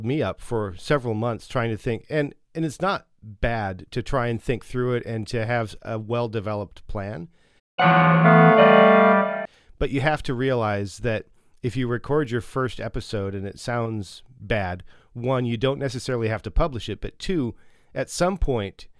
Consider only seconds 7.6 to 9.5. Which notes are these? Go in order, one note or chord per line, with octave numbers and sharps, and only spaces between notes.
E3 F3 C#5 F#5
A3 B3 F5
G3 D5 D#5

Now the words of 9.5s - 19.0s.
but you have to realize that if you record your first episode and it sounds bad one you don't necessarily have to publish it but two at some point